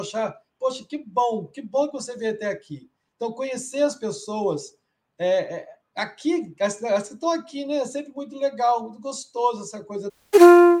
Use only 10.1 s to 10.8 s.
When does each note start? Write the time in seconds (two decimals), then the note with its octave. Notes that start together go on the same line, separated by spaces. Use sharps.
10.33 G#4
10.39 F4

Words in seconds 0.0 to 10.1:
achar, poxa, que bom, que bom que você veio até aqui. Então, conhecer as pessoas é, é aqui, estão aqui, né? É sempre muito legal, muito gostoso essa coisa